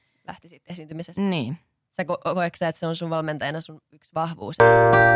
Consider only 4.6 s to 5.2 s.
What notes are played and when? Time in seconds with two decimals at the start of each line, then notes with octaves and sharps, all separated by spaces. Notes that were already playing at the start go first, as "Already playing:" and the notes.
Already playing: A#2 A#3 F4 G4
4.93 G4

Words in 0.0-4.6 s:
Lähti sitten esiintymisestä. Niin. Sä ko- koetko sä, että se on sun valmentajana sun yksi vahvuus?